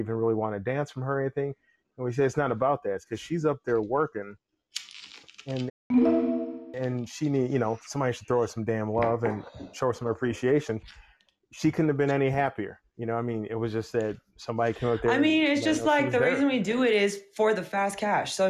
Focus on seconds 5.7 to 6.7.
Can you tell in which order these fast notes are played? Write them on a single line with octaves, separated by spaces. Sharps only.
B3 C4 A#4 E4 E5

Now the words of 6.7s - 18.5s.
and she need you know somebody should throw her some damn love and show her some appreciation." She couldn't have been any happier. You know, I mean, it was just that somebody came up there. I mean, it's just like the there. reason we do it is for the fast cash. So I